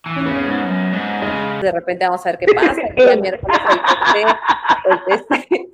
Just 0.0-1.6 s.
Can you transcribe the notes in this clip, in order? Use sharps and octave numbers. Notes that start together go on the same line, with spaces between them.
E3
C#4
C#3 B3
C#4
G#2
F#2
G#2
C#3 G#3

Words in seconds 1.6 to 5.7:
de repente vamos a ver qué pasa. El miércoles el TC,